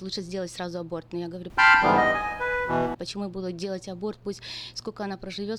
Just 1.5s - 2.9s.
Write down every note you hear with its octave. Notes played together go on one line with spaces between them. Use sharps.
G5 A5 B5 C6 F6 G6
G#2 D3 E3 G3 B3
D#5
G#5
B4
B2 E3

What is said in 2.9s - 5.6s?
почему я буду делать аборт? Пусть сколько она проживет,